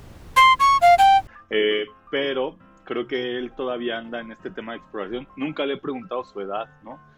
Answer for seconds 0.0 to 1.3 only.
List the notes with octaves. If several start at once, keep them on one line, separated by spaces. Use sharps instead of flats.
C6
C#6
F5
G5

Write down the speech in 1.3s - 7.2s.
eh, pero creo que él todavía anda en este tema de exploración. Nunca le he preguntado su edad, ¿no?